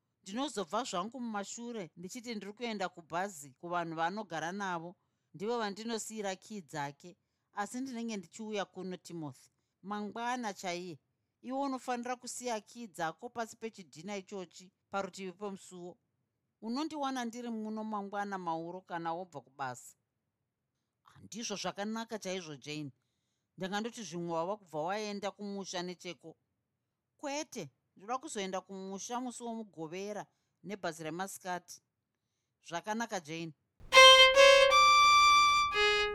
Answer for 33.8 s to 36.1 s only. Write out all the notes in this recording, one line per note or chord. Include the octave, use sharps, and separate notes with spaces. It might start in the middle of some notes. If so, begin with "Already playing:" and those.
C5 C6
C5 C#5
D6
G#4